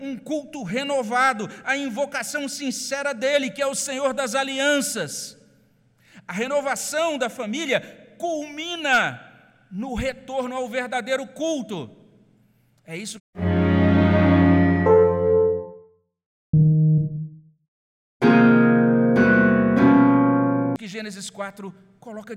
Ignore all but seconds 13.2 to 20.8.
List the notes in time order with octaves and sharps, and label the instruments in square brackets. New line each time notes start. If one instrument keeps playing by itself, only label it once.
[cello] F#2 F3 [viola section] G#3 C#4 D#4
[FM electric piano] A4 C5
[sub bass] D#3
[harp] C3 D#3 F3 A#3 F4 G#4
E2 G3 F#4 F#6
B2 F3 C#4